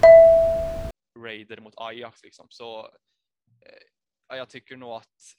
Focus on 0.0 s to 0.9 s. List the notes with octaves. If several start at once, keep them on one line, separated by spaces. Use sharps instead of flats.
E5